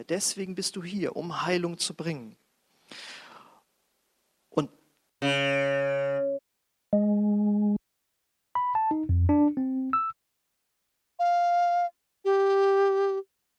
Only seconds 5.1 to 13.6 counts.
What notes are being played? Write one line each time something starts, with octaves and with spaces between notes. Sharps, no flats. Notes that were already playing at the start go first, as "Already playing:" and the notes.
C#3
G#3
B5
A5
D#4
F2
D4
C4
E6
F5
G4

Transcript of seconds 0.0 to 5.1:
Deswegen bist du hier, um Heilung zu bringen. Und